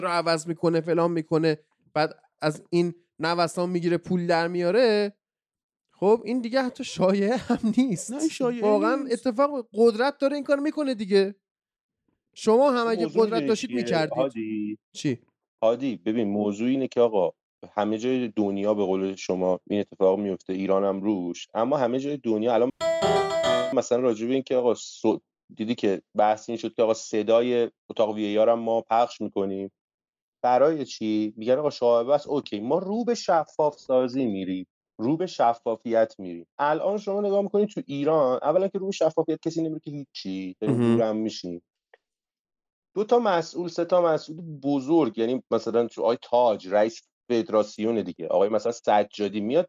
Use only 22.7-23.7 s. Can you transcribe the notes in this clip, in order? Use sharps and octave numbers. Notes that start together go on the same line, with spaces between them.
E4
E2 B2 G3 E4
G4
E4
B2 B3 D4 E4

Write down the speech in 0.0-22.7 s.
رو عوض می‌کنه فلان می‌کنه. بعد از این نوسان می‌گیره پول در میاره. خب این دیگه حتی شایعه هم نیست. نه شایعه واقعا اتفاق قدرت داره این کار می‌کنه دیگه. شما هم اگه قدرت داشتید می‌کردید. چی؟ هادی ببین موضوع اینه که آقا همه جای دنیا به قول شما این اتفاق میفته ایران هم روش. اما همه جای دنیا الان